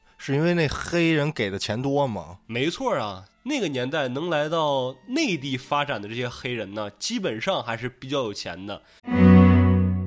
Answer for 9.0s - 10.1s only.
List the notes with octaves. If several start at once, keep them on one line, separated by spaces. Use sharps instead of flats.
F#2 F#3 B3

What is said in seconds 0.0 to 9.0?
是因为那黑人给的钱多吗？没错啊，那个年代能来到内地发展的这些黑人呢，基本上还是比较有钱的。